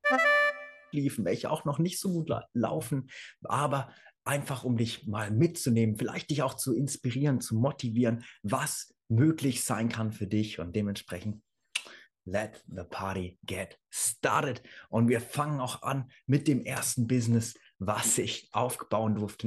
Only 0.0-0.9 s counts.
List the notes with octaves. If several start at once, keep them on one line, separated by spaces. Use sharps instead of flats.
D5
C4
E5
D5